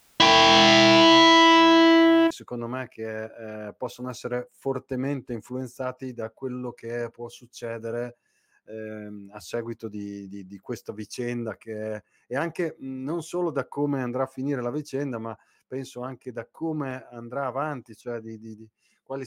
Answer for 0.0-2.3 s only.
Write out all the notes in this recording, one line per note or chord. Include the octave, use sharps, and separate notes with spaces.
E4 G5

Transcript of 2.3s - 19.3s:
secondo me che eh, possono essere fortemente influenzati da quello che può succedere eh, a seguito di, di, di, questa vicenda che e anche non solo da come andrà a finire la vicenda, ma penso anche da come andrà avanti, cioè di, di quali